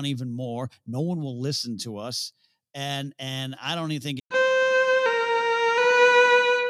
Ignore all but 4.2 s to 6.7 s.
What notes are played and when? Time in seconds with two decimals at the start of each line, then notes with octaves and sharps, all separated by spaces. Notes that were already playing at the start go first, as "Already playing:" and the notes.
4.32 C5
5.06 A#4
5.78 B4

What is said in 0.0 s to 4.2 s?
even more. No one will listen to us. And and I don't even think